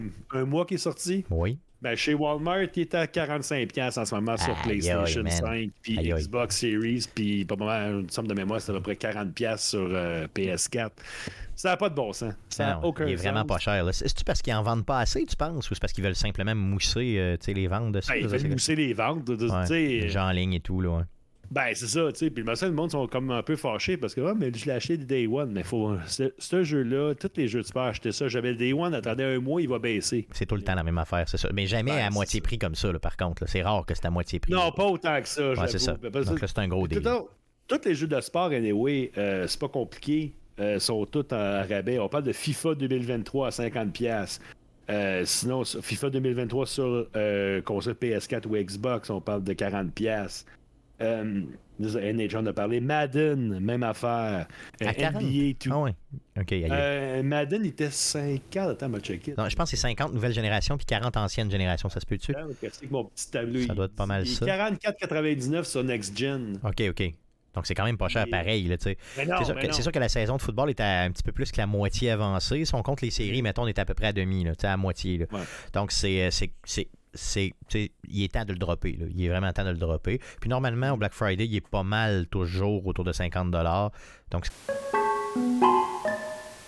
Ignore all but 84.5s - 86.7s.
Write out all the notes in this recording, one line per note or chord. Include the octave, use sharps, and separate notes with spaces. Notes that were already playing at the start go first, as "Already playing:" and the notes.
C#5
G#4 A5 C#6 G6 B6
B3
F#4 G#5 A5 B5 C6
D#5 A6